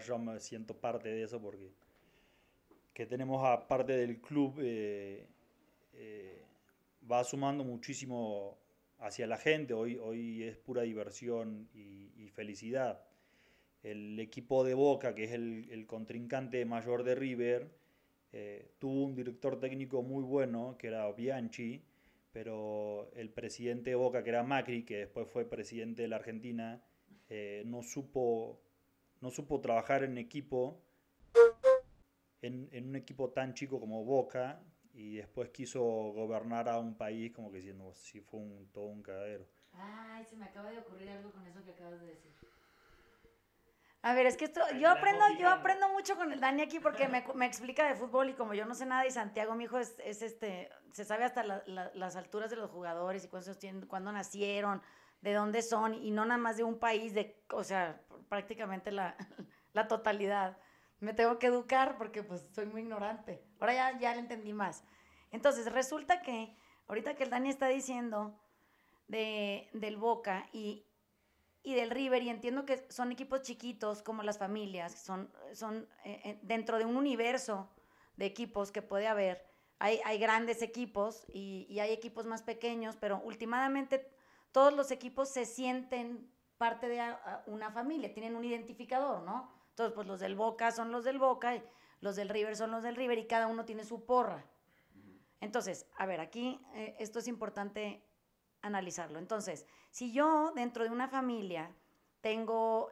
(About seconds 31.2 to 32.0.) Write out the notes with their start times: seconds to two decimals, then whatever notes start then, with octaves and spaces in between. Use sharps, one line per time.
31.36 A#4
31.64 C5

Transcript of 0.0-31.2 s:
yo me siento parte de eso porque que tenemos a parte del club eh, eh, va sumando muchísimo hacia la gente, hoy, hoy es pura diversión y, felicidad. El equipo de Boca, que es el, contrincante mayor de River, eh, tuvo un director técnico muy bueno, que era Bianchi, pero el presidente de Boca, que era Macri, que después fue presidente de la Argentina, no, supo, no supo trabajar en equipo,